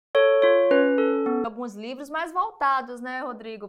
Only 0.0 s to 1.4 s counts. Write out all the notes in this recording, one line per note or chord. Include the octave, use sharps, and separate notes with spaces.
A4 C#5
F4 C#5
C#4 B4
A4
B3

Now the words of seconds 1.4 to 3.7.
alguns livros mais voltados, né, Rodrigo,